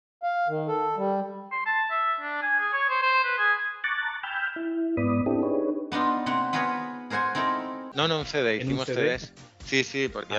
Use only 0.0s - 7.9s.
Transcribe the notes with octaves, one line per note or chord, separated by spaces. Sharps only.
F5
D#3
A4
G3
C6
A5
E5
D4
G#5
G#4
C#5
C5
C5
B4
G#4
A5 A#5 C#6 D6 F#6 A6
G5 G#5 B5 E6 F6 G6
E4
G#2 B3 D5 B5 D#6
C4 D4 E4 G4 A4
D4 D#4 G4 G#4 B4 C#5
B3 D4 D#4 F4
C3 A#3 C4 F#5
B3 F4 G#4 A#4 B4 C#5
G#4 A#4 C5 F#5 G#5
C4 D#4 E4 A4 A#4